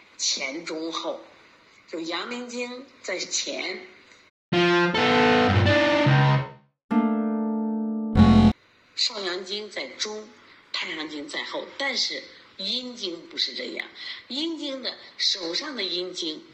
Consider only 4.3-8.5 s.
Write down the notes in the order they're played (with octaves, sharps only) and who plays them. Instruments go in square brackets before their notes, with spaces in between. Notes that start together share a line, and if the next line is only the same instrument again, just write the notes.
[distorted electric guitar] F3
B3 A4
G2 A#2
D4 D#4
C#2
[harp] A3 A#3 D4
[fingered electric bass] F1 A3 [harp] B2 F#3 G#3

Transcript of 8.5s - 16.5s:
少阳经在中，太阳经在后，但是阴经不是这样，阴经的手上的阴经。